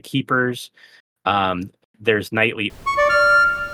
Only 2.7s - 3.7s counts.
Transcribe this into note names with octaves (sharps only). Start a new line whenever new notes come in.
C#6
D5
F6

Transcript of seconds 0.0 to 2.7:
keepers. Um, there's knightly